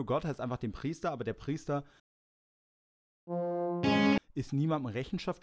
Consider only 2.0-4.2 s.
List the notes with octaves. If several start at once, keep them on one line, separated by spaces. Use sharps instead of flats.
F3
G#3 C#4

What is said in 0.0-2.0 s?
Gott heißt einfach den Priester, aber der Priester